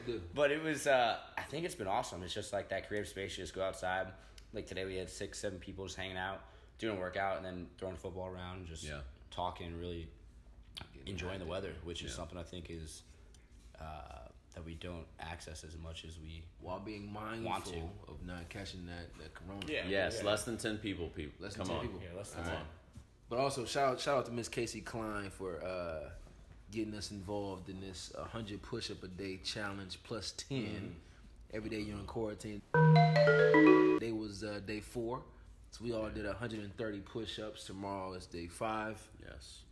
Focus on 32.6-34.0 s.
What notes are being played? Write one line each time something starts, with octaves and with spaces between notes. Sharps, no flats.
D#3
F5
D5
A4
B4
D#4
F#4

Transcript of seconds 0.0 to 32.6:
Do. But it was, uh, I think it's been awesome. It's just like that creative space. You just go outside. Like today, we had six, seven people just hanging out, doing a workout, and then throwing football around, and just Yeah. talking and really enjoying the weather, which is Yeah. something I think is uh, that we don't access as much as we. While being Want mindful of not catching that, that corona. Yeah. Yes, less than ten people. People, Less than come 10 on. people. Yeah, less than Come 10. on. But also shout out, shout out to Miss Casey Klein for uh, getting us involved in this 100 push up a day challenge plus 10 Mm-hmm. every day you're in quarantine.